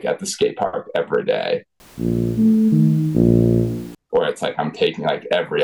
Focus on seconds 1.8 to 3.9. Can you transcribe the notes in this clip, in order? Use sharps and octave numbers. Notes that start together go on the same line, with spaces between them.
A#1
A3
D#3
A#1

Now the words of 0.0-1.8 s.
at the skate park every day.